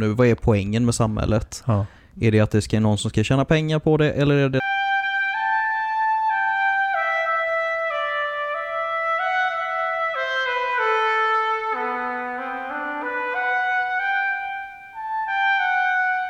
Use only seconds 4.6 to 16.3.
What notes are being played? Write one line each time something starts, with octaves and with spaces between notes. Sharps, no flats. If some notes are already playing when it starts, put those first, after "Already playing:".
Already playing: G5
G5
A5
G5
E5
E5
D5
E5
F#5
E5
C5
B4
A4
B3
C4
D4
B4
F#5
G5
A5
G5
F#5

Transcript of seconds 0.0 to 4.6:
nu. Vad är poängen med samhället? Ja. Är det att det ska någon som ska tjäna pengar på det eller är det